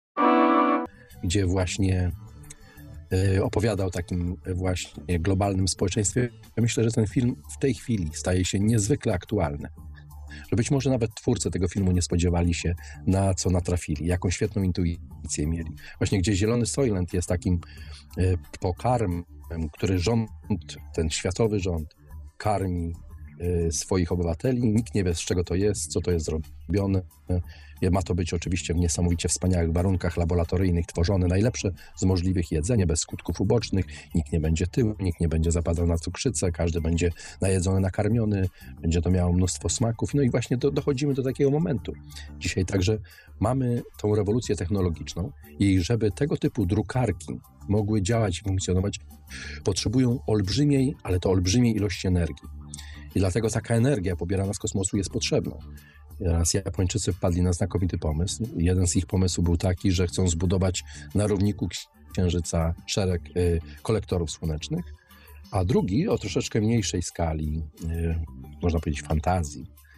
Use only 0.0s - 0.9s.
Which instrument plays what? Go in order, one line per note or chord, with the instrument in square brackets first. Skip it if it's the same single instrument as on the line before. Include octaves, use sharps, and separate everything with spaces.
[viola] B3 E4 [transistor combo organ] C#4 D4 [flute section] D6